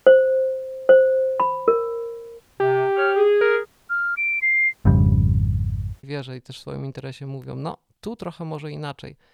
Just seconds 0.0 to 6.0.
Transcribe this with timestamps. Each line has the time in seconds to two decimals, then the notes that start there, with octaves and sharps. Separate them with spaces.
0.07 C5
0.89 C5
1.40 B5
1.68 A#4
2.60 C3 G4
2.96 C#5 F6
3.16 G#4
3.41 A#4
3.90 F6
4.17 D7
4.42 C7
4.85 G#1 F2 C#3 G3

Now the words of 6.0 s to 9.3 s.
wierze i też w swoim interesie mówią, no tu trochę może inaczej,